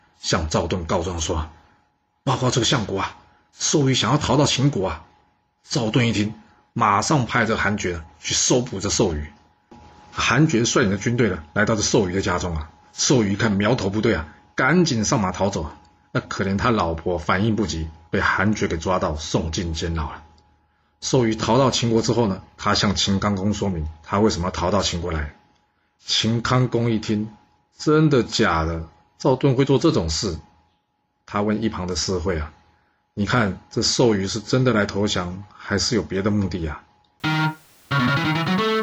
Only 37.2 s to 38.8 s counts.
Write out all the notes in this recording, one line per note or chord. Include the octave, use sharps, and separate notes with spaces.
D#3
C#3
B2
C#3
E3
D#3
E3
F#3
A3